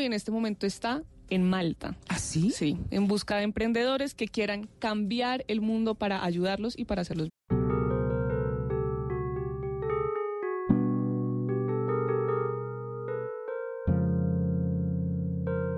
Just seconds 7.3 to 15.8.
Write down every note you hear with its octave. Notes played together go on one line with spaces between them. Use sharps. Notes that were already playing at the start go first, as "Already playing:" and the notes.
C#2 B2 F#3 G4 A4
G#4 A#4
A#4 C5
A#4 C5
A4 B4
G4 A4
F#4
G4
G4
A4
G#4
G#4
F#4
B2 G3 B3 D4
G4
G4 A4
G#4 A#4
G4 A4
G#4 A#4
A4 B4
A#4 C5
F2 C#3 F3 G#3
A#4 C5